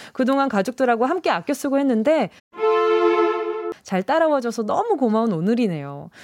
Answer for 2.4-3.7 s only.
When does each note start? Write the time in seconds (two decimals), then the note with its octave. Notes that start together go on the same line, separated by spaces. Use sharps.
2.56 F4 A4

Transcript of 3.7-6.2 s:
잘 따라와줘서 너무 고마운 오늘이네요.